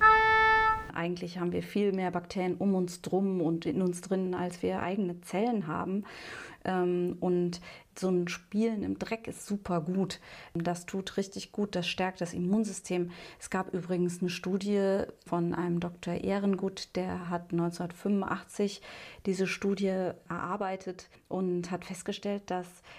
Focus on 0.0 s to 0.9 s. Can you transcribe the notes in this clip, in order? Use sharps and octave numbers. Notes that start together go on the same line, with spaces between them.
A4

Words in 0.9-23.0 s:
Eigentlich haben wir viel mehr Bakterien um uns drum und in uns drin, als wir eigene Zellen haben. Ähm, und so ein Spielen im Dreck ist super gut. Das tut richtig gut, das stärkt das Immunsystem. Es gab übrigens eine Studie von einem Dr. Ehrengut, der hat 1985 diese Studie erarbeitet und hat festgestellt, dass